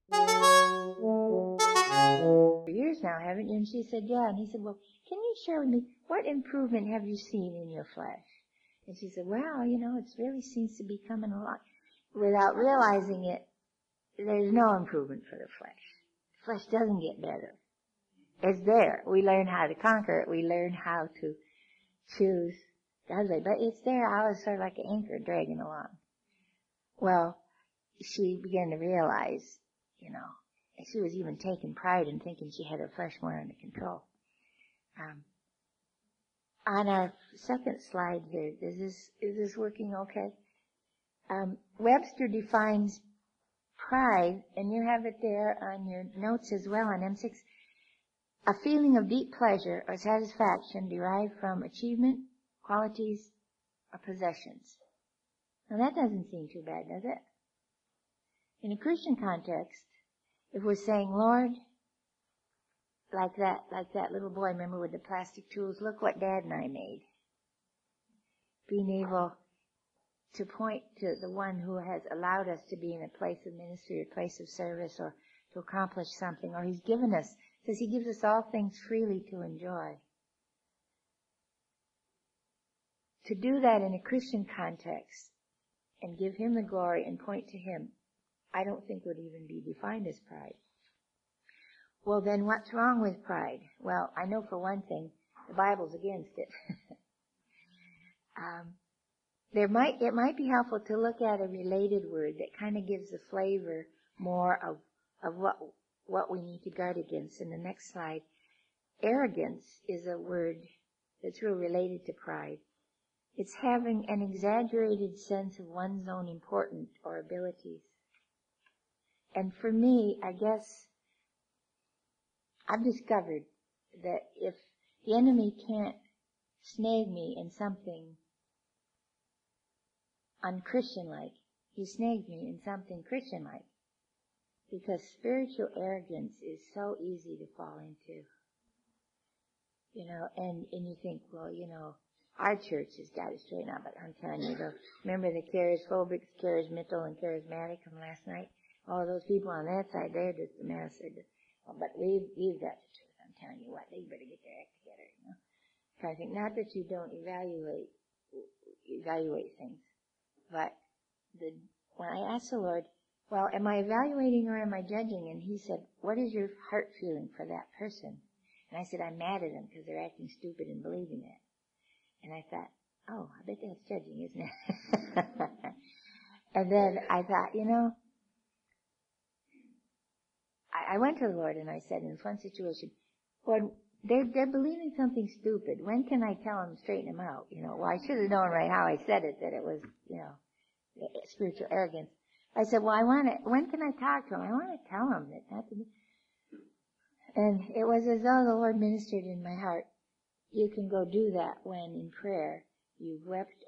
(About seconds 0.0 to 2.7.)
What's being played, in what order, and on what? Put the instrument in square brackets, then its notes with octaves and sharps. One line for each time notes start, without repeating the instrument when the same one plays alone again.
[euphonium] F#3 [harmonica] G#4
[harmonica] A4
C#5
[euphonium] A3
F#3
[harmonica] A4
F#4
[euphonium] C#3 [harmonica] G#4
[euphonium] E3